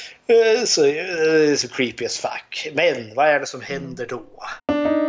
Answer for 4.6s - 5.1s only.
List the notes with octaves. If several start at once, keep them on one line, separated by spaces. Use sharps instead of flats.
D4
D#4